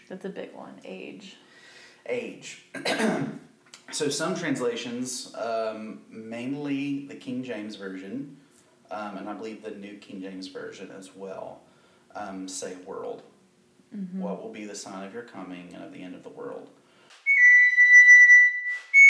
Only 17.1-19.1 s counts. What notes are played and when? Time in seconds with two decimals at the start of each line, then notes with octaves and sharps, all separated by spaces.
17.27 C#7
17.37 B6
18.94 C#7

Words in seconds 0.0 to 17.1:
That's a big one. Age. Age. so, some translations, um, mainly the King James Version, um, and I believe the New King James Version as well, um, say world. What will be the sign of your coming and of the end of the world?